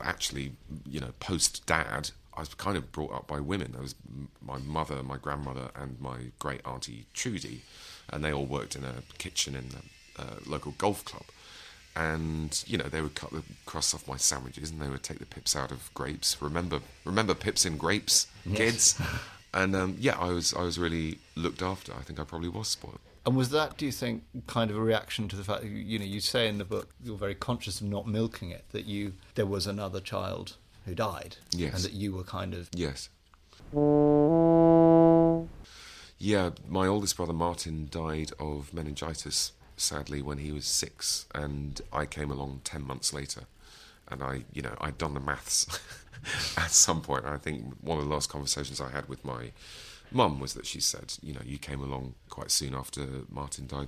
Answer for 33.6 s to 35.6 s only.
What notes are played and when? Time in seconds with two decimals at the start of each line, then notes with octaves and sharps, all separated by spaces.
33.74 D3
34.28 E3